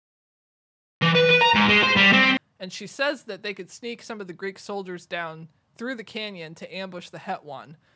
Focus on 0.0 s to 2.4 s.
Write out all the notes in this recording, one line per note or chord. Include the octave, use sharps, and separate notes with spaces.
E3
B4
B4
A#5
G#2
G#3
C5
G3
C4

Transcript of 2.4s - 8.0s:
and she says that they could sneak some of the Greek soldiers down through the canyon to ambush the Hetwan.